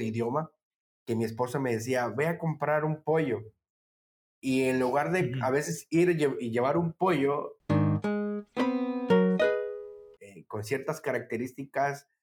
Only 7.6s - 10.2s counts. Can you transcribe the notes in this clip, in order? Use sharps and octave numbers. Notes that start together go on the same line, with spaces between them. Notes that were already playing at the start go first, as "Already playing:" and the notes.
G#2 D#3 D4
G#3
B3 C4 C5 B5
F#3 A#4
G#4 B4 D#5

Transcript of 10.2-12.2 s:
eh, con ciertas características,